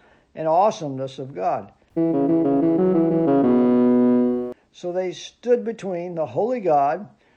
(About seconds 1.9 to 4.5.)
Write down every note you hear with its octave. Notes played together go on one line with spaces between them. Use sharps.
E3
C#3
E3
C#3
E3
F#3
E3
E3
C#3
B2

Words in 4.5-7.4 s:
So they stood between the holy God